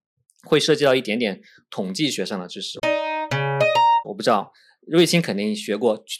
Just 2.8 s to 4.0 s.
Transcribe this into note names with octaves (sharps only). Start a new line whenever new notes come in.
D#4
C#3
D#5
A#5